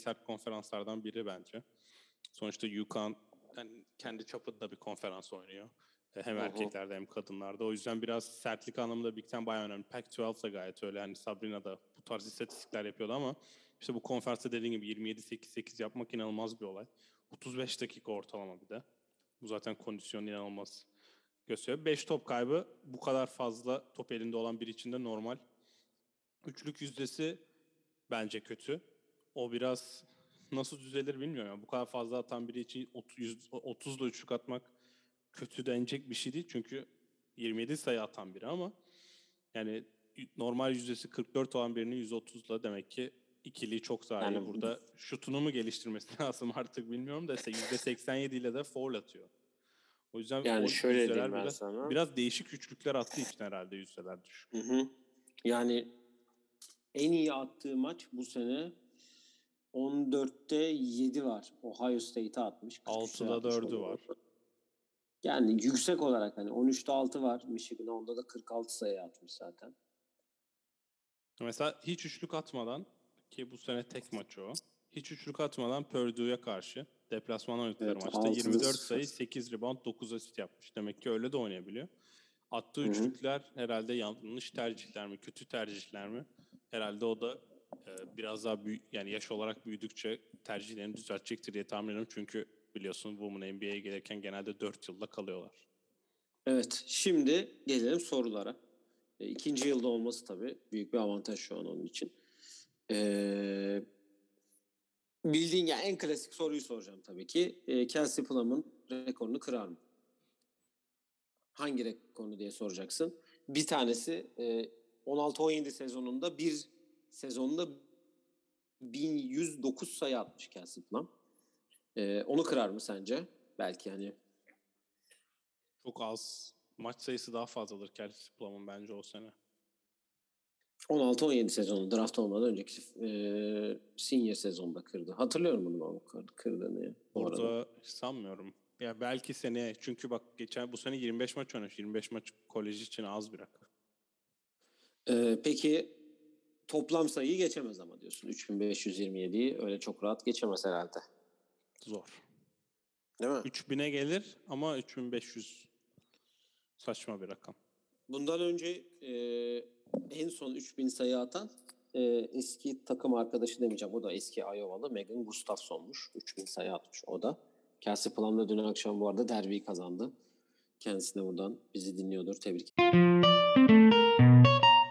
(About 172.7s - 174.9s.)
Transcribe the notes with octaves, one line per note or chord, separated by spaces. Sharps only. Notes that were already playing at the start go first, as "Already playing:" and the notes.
F4
F3
D5
C4
A3
A#4
B2
C#5
A#5